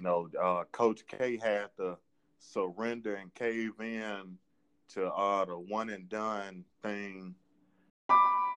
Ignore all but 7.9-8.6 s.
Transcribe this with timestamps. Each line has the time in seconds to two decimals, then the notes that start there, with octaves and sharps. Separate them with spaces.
8.09 B5 D6